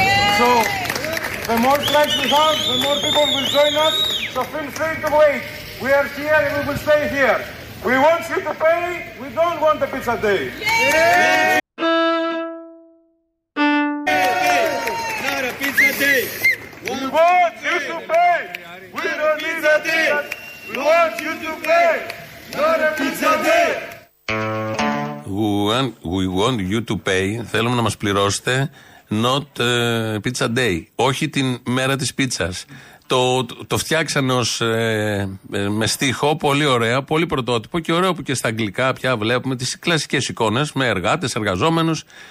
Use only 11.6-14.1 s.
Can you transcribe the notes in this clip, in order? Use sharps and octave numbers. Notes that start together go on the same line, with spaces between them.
E4
D4